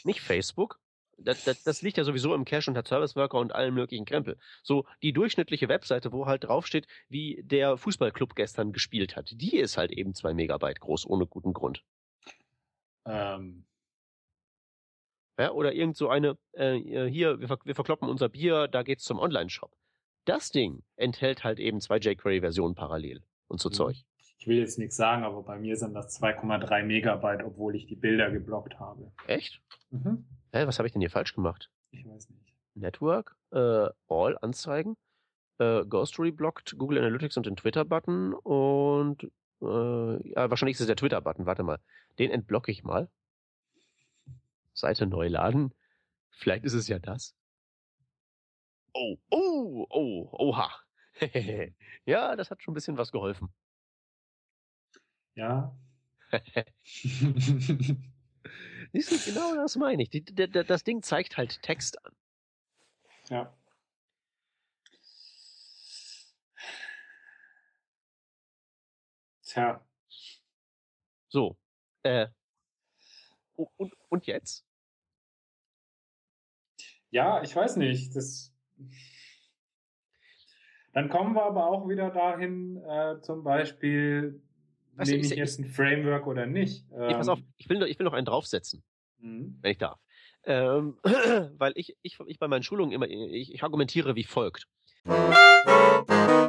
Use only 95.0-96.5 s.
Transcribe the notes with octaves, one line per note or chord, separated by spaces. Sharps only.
F2 E3
G4 F5
C#3 G3 A3 C#4 A#4 B4
G#2 D#3 F3 G#3
D#3 B3